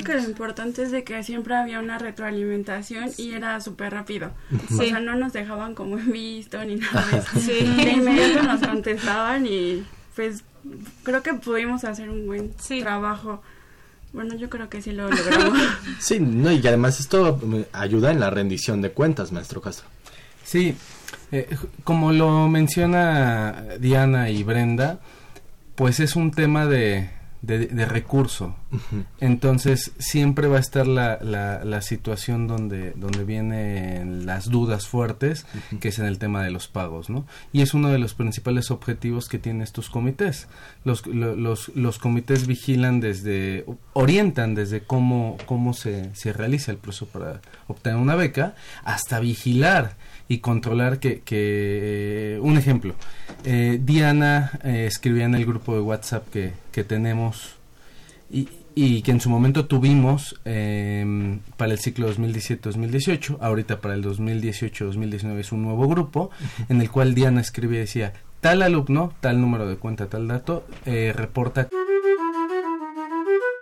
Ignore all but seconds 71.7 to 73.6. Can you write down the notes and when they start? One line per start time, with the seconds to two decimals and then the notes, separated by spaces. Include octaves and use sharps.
71.71 F#4
71.86 G4
72.02 G4
72.17 E4
72.33 E4
72.48 F#4
72.63 E4
72.79 D#4
72.94 D#4
73.09 E4
73.25 G4
73.40 B4